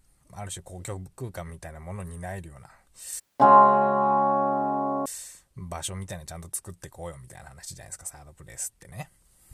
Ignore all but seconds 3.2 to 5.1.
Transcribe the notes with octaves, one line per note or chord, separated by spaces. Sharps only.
C#3 G#3 C#4 F#4